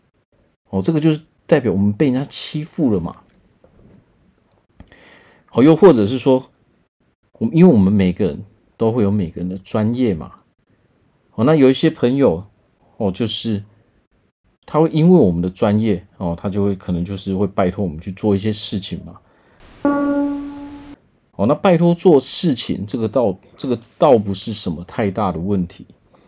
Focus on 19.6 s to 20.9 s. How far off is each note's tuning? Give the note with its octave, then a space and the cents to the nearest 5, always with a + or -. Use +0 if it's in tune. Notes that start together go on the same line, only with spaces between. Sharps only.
C#4 +45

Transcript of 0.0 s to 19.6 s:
哦，这个就是代表我们被人家欺负了嘛，哦，又或者是说，我因为我们每个人都会有每个人的专业嘛，哦，那有一些朋友。哦，就是他会因为我们的专业哦，他就会可能就是会拜托我们去做一些事情嘛。